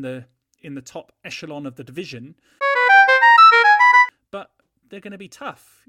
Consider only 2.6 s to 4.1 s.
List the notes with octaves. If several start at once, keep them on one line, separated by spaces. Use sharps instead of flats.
C#5
B4
G5
C5
A#5
E6
A#4
G#5
B5
B5